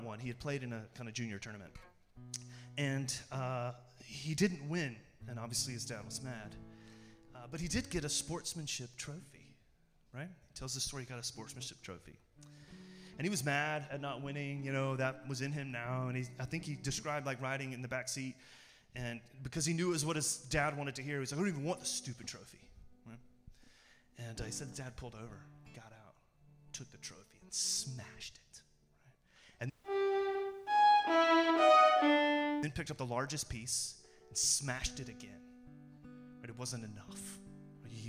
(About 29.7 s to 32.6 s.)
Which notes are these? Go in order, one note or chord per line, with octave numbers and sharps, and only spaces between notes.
G4
G#5
E4
D#5 F#5
D4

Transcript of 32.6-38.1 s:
then picked up the largest piece and smashed it again. But it wasn't enough. He,